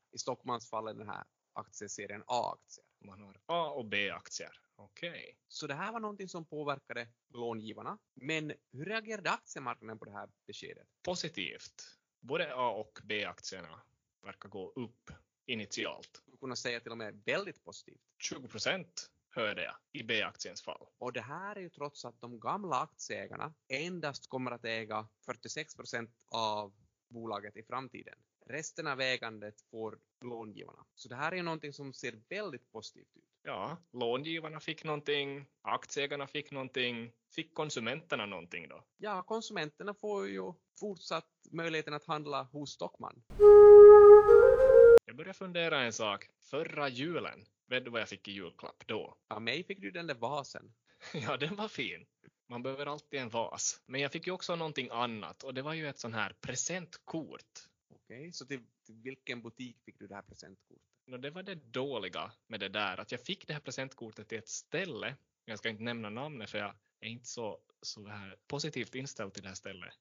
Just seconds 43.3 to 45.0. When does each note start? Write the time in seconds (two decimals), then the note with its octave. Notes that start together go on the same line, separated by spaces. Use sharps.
43.40 G#4
44.27 A#4
44.42 C5
44.58 C5
44.71 A#4